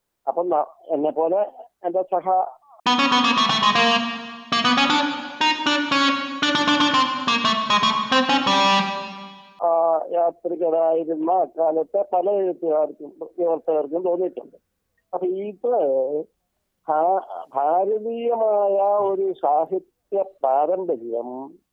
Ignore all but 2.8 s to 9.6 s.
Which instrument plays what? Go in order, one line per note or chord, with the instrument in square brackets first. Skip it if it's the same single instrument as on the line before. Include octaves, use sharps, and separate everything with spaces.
[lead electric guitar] B3
C#4
B3
A#3
A3
A3
G#3
A#3
A#3
B3
C#4
D4
D#4
D4
C#4
D4
D4
D4
D4
C4
A#3
A3
G#3
A3
C4
C#4
G3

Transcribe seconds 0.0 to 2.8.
അപ്പൊ എന്നെ പോലെ എന്റെ സഹ